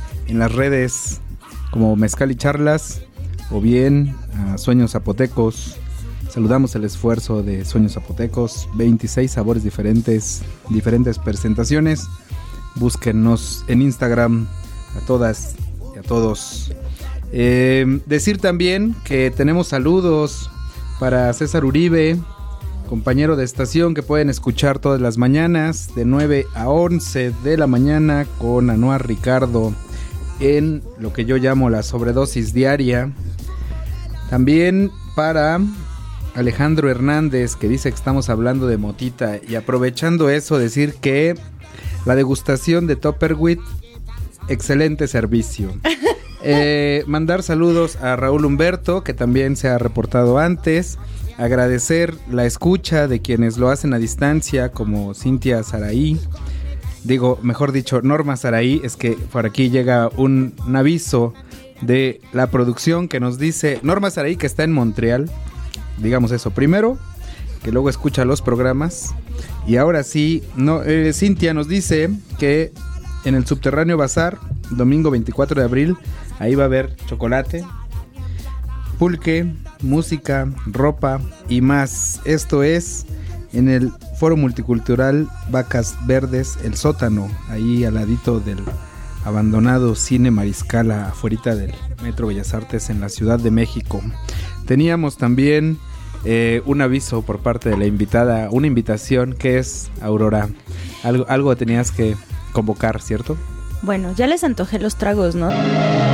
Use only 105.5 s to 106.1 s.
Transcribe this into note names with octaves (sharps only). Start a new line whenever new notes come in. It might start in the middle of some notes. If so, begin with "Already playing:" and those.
Already playing: C3 D#3 G#3 C#4 E5 F5
D#5